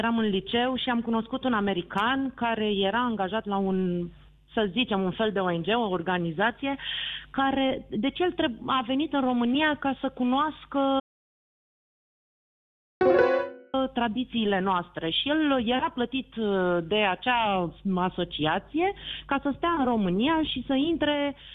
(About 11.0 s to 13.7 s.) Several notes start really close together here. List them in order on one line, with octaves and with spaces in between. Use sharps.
F#4 C4 F4 C#5 B4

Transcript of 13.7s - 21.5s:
tradițiile noastre și el era plătit uh, de acea asociație ca să stea în România și să intre